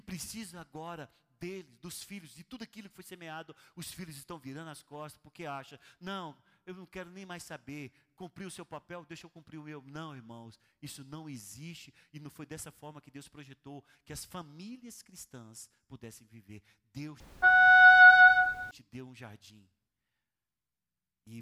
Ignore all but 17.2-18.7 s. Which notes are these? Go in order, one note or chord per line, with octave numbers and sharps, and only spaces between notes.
F#5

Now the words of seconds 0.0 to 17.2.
precisa agora deles, dos filhos, de tudo aquilo que foi semeado, os filhos estão virando as costas porque acha, não, eu não quero nem mais saber, cumprir o seu papel, deixa eu cumprir o meu. Não, irmãos, isso não existe e não foi dessa forma que Deus projetou que as famílias cristãs pudessem viver. Deus